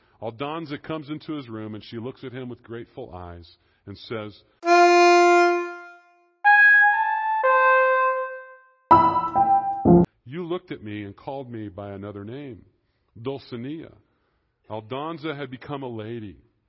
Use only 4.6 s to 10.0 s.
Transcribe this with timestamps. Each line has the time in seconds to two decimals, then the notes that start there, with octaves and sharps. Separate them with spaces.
4.65 F4
6.45 G#5
6.93 A5
7.44 C5
8.91 B5 E6
9.36 G5
9.85 C#2 F3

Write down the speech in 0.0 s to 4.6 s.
Aldonza comes into his room and she looks at him with grateful eyes and says,